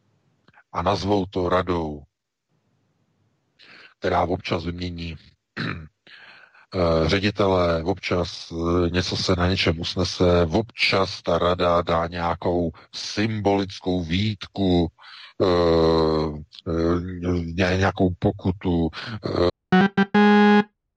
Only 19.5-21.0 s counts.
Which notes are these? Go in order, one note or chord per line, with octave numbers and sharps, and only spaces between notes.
F#3
G3
G3
G#3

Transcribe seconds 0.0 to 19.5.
a nazvou to radou, která občas vymění eh, ředitele, občas eh, něco se na něčem usnese, občas ta rada dá nějakou symbolickou výtku, Eh, nějakou pokutu